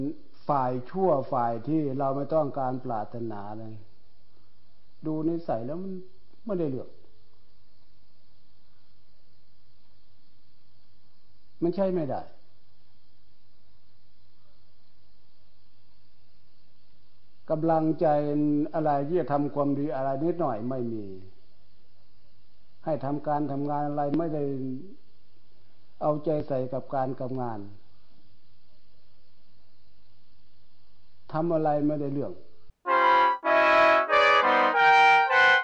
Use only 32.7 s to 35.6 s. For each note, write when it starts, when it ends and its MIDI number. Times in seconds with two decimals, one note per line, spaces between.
32.87 33.28 61
32.87 33.28 65
32.87 33.28 67
32.87 33.28 72
32.87 33.28 83
33.45 34.00 61
33.45 34.00 64
33.45 34.00 66
33.45 34.00 75
33.45 34.00 76
34.08 34.38 63
34.08 34.38 68
34.08 34.38 71
34.08 34.38 73
34.08 34.38 74
34.41 34.68 55
34.41 34.68 59
34.41 34.68 63
34.41 34.68 72
34.41 34.68 74
34.41 34.68 84
34.73 35.23 70
34.73 35.23 79
35.28 35.55 71
35.28 35.55 72
35.28 35.55 78
35.28 35.55 79
35.28 35.55 81
35.28 35.55 84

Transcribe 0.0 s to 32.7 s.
ฝ่ายชั่วฝ่ายที่เราไม่ต้องการปรารถนาเลยดูนิสัยแล้วมันไม่ได้เลือกมันใช่ไม่ได้กำลังใจอะไรที่จะทำความดีอะไรนิดหน่อยไม่มีให้ทำการทำงานอะไรไม่ได้เอาใจใส่กับการกับงานทำอะไรไม่ได้เรื่อง